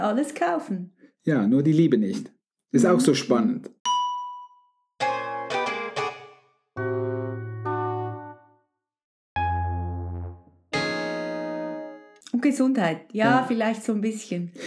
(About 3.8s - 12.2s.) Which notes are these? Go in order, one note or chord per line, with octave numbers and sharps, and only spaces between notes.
B5
A#2 C#4 C5 G#5
A3 B3 D#4 G4
G#3 A#3 G#4 D5
A2 D4 G#4 F#5
A2 C3 F#4
D4 F#4
F2 G#5
F3 A#3 B3 C#4 D#4 G#4